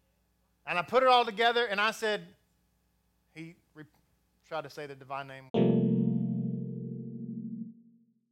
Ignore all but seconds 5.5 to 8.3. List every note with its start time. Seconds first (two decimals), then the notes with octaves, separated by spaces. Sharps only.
5.54 C3 F3 G3 A3 A#3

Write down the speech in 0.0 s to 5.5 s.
and I put it all together, and I said, he re- tried to say the divine name,